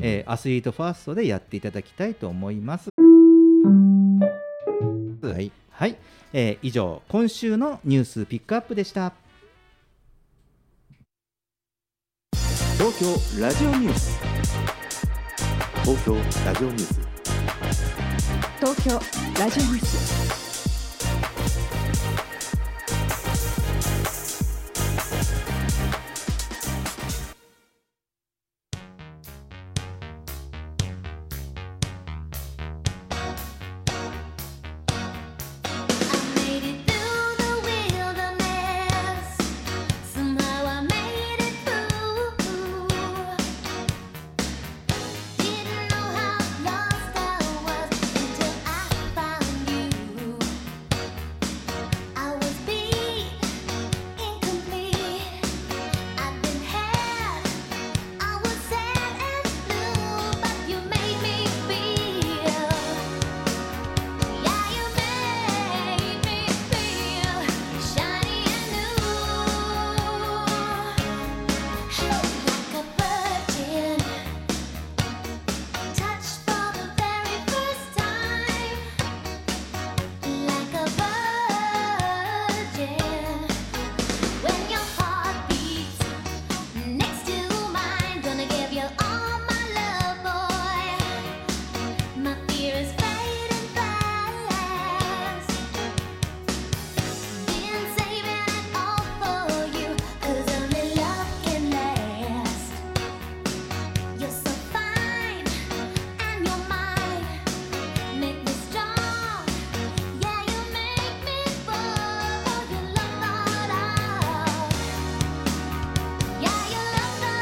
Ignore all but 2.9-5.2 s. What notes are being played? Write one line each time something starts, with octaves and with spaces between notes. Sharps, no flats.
E4
G3
D5
G#4
A2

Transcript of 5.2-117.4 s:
はい、えー以上、今週のニュースピックアップでした。東京ラジオニュース。東京ラジオニュース。東京ラジオニュース